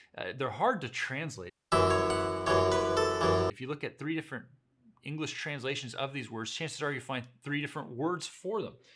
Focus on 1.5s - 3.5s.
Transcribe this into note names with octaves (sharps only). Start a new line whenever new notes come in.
F#2 E3 E5
C#5
F#5
F#2 E3 C#5
B4
A4
F#2 E3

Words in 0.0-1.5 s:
uh, they're hard to translate.